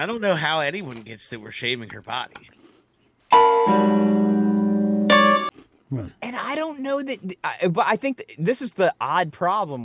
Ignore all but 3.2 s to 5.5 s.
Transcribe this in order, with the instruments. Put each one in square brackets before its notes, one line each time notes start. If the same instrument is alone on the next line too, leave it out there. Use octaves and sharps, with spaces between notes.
[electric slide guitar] A#4 F5 A5 [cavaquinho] B5
[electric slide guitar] G#2 F#3 G3
[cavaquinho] C#5 D5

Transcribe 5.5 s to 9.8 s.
And I don't know that, I- but I think th- this is the odd problem